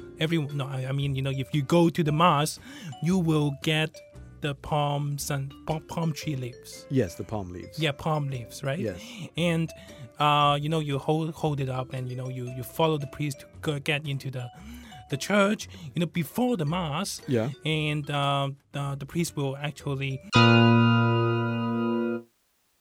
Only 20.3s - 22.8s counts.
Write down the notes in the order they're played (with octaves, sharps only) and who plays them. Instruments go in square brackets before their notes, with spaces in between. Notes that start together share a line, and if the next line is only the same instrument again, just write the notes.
[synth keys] A#2 B4 D#6 F6